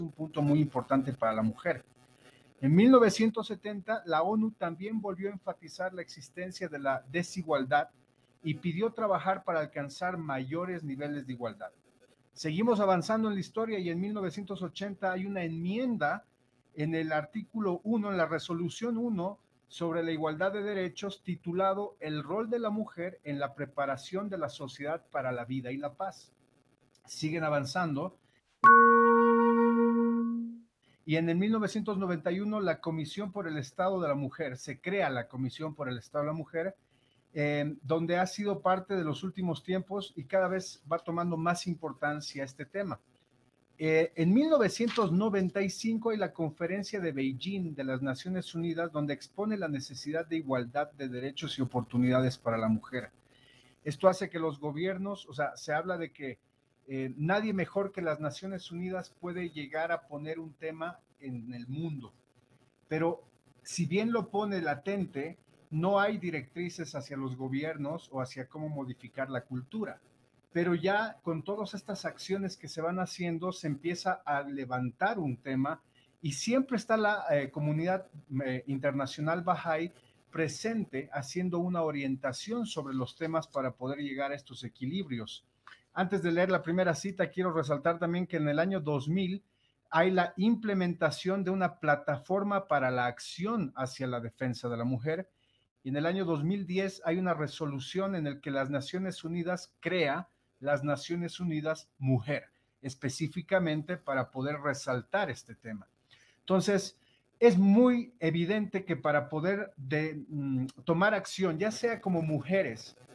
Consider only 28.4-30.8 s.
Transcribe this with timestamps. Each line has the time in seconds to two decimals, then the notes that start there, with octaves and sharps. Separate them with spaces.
28.64 A#3 A#4 C#6 F#6